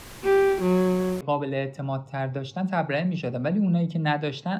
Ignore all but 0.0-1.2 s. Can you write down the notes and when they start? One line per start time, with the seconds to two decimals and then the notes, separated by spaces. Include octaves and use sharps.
0.24 G4
0.62 F#3